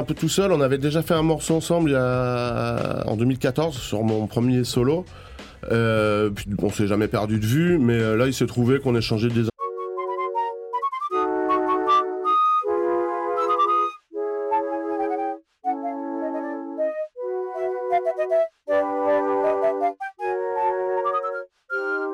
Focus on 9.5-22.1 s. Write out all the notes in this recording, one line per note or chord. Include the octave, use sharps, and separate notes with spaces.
F#4 A#4 C#5 C#6
C#6
C6
B5
C6
A#5
B5
C#6
C6
D6
D#4 F#4 A4 D#6
C#6
C#6
D6
D#6
F4 G#4 B4
E6
D#6
D6
D#6
E4 G#4 C#5
A5
G#5
G#5
G5
F#5
G5
C#4 E4 A4 F#5
F5
D#5
D#5
D5
D#5
F#4 B4
E5
F5
E5
D#5
E5
D4 G4 B4 D5
D5
D#5
E5
F5
G5
F#4 A#4 C#5 G#5
A5
A#5
D6
D#6
E6
F6
D#4 G4 C5 F6